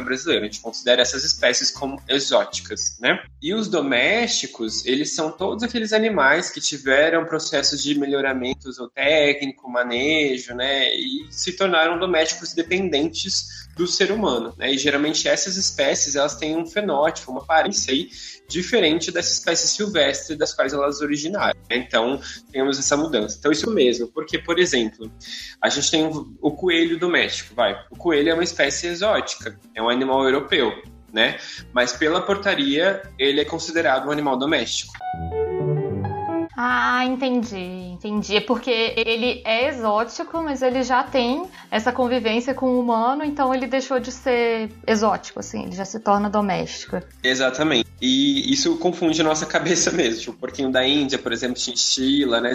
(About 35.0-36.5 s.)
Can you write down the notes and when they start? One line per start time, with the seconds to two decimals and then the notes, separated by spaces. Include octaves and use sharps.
35.01 F#5
35.14 E2
35.32 A4
35.47 F#4
35.60 D3
35.77 G4
35.90 G2
36.04 G#5
36.29 E4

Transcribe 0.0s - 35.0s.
brasileiro. A gente considera essas espécies como exóticas, né? E os domésticos, eles são todos aqueles animais que tiveram processos de melhoramento técnico, manejo, né, e se tornaram domésticos dependentes do ser humano, né? E geralmente essas espécies, elas têm um fenótipo, uma aparência aí diferente dessa espécie silvestre das quais elas originaram. Né? Então, temos essa mudança. Então, isso mesmo, porque, por exemplo, a gente tem o coelho doméstico, vai. O coelho é uma espécie exótica, é um animal europeu né? Mas pela portaria, ele é considerado um animal doméstico.